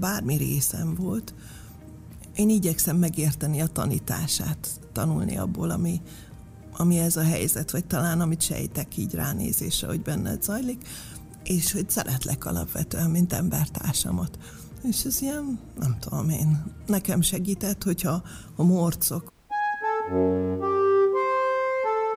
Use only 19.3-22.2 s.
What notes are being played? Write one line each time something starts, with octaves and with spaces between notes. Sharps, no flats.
G#5
A4
F#2
G4
C5
A4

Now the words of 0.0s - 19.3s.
bármi részem volt, én igyekszem megérteni a tanítását, tanulni abból, ami, ami ez a helyzet, vagy talán amit sejtek így ránézésre, hogy benned zajlik, és hogy szeretlek alapvetően, mint embertársamat. És ez ilyen, nem tudom én, nekem segített, hogyha a morcok,